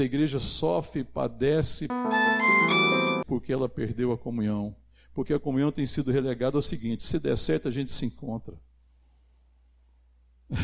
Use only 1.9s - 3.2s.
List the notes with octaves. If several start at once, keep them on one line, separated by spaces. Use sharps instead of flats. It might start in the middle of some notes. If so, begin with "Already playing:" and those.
Already playing: B3
A3
A5
A3
C6
G3
E3
F#3 D6
B3
C4